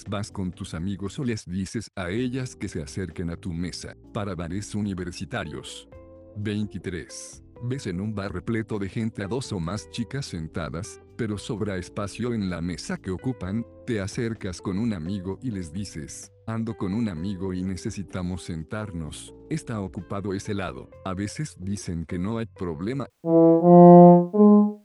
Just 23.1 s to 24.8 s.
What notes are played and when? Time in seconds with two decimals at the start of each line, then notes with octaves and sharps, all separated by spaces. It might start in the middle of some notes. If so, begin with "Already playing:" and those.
23.25 E3
23.62 F3
24.34 G#3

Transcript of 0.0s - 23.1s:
vas con tus amigos o les dices a ellas que se acerquen a tu mesa, para bares universitarios. 23. Ves en un bar repleto de gente a dos o más chicas sentadas, pero sobra espacio en la mesa que ocupan, te acercas con un amigo y les dices, ando con un amigo y necesitamos sentarnos, Está ocupado ese lado. A veces dicen que no hay problema